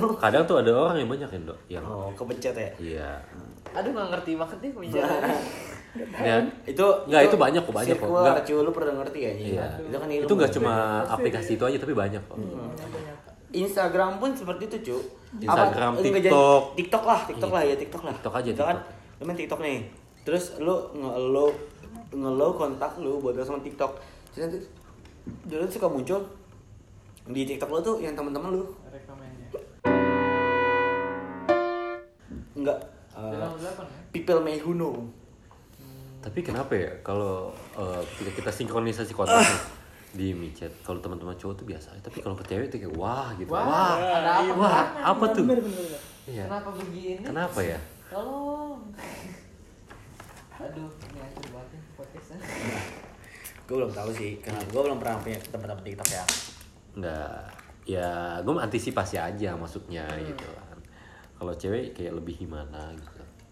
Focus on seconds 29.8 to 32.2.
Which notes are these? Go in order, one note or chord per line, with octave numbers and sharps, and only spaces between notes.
F#2 C3 D4 B4
F4 D5